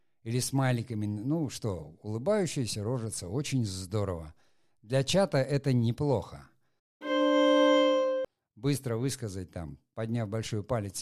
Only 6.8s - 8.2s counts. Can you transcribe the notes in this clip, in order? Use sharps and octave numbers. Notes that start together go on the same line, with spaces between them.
D4 C5